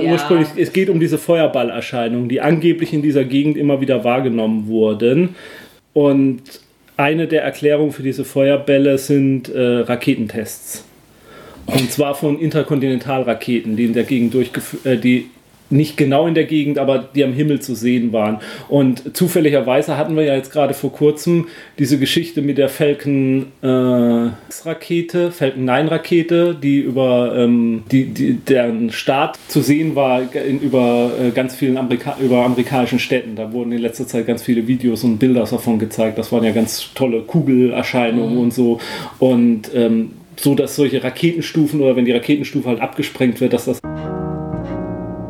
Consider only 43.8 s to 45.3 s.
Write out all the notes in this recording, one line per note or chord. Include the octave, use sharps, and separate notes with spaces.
D#2 D#4
D#3 F#3
D#2
D#3 F#3
A#1 D#4
C#4
A2 F#3 D#4